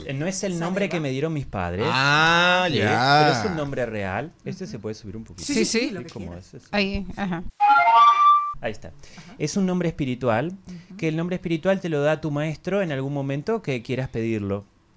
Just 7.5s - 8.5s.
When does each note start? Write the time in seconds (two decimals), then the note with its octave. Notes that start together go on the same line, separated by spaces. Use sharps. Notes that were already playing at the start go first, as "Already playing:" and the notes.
7.60 G#5
7.69 F6
7.77 F5
7.86 A#5
7.94 D6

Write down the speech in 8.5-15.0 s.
Ahí está. Es un nombre espiritual, que el nombre espiritual te lo da tu maestro en algún momento que quieras pedirlo.